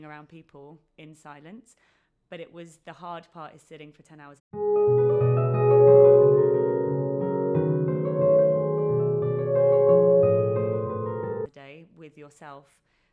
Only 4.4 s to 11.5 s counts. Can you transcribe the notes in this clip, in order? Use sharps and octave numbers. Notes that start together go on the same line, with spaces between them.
G#3
D#5
B2
B4
D5
B2 D#5
E5
G#3 D#5
C#5
F#3 C5
B4
C#3 A4
A#4
A3 A#4
C#3
F#3 A#4
D#3 B4
A3 C5
C#5
D#3 C5
C5
G#3
D5
B2
E5
B2 D5
C#5
G#3 C5
C#5
F3 C#5
A2 D#5
A3 C5
B4
A2 B4
A#4
G3 A4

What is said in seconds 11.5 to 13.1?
a day with yourself.